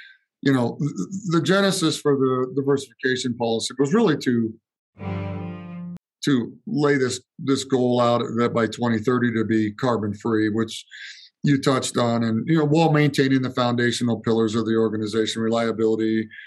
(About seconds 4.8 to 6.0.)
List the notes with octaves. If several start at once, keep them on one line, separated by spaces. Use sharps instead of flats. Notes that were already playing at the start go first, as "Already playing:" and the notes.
G2 D3 F3 G3
F3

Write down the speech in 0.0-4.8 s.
you know, the genesis for the diversification policy was really to